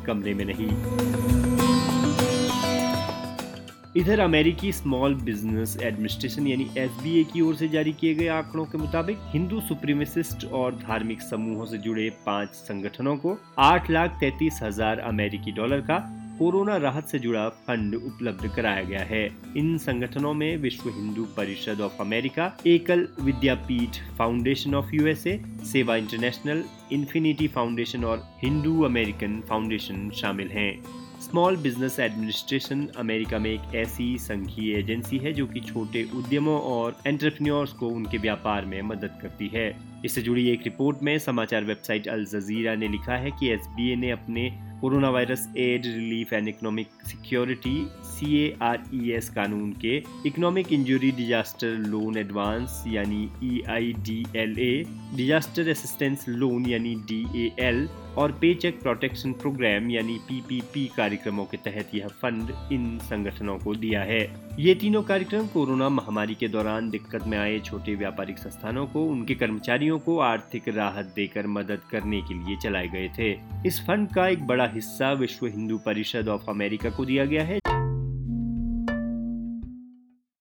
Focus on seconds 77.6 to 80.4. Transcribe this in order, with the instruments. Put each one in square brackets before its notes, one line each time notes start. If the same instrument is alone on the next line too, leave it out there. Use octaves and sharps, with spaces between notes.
[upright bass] G1 C3 [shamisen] F4 A4 A#5
[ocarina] A#3
[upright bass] D#1
[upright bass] F1 E4 [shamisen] D5
[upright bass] B3